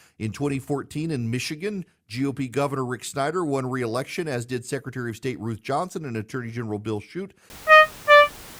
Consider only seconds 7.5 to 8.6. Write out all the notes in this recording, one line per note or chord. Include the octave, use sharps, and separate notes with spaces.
D#5
D5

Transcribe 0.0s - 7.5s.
In 2014 in Michigan, GOP Governor Rick Snyder won re-election, as did Secretary of State Ruth Johnson and Attorney General Bill Schuette,